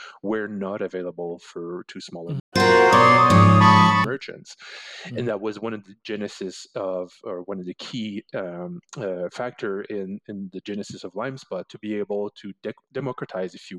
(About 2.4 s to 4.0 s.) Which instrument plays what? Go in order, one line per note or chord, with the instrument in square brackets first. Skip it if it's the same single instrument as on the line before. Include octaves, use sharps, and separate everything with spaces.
[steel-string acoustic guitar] F4 F#4 [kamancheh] A#4 F#5 [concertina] C5
[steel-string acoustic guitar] B2 [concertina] C#5 D5 C6 [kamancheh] D#6
[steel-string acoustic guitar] G#2 F3 [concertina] C#5
[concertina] A5 B5 C#6